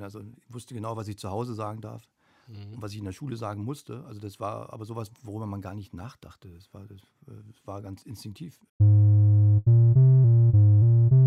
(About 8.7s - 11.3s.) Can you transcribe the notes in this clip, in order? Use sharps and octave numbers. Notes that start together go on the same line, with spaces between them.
G#2
A#2
C3
A#2
G#2
A#2
C3